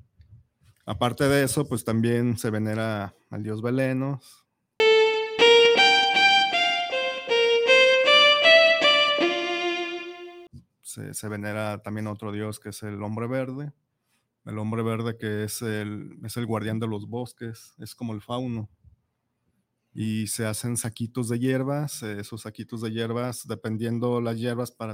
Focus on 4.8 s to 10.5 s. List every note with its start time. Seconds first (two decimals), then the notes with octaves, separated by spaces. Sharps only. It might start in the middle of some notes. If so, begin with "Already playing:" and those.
Already playing: A4
5.39 A#4
5.77 G5
6.15 G5
6.53 F5
6.91 C5
7.29 A#4
7.67 C5
8.06 D5
8.44 E5
8.82 D5
9.20 F4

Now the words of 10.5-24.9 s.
se, venera también otro dios que es el hombre verde, el hombre verde que es el, es el guardián de los bosques, es como el fauno. Y se hacen saquitos de hierbas, eh, esos saquitos de hierbas, dependiendo las hierbas para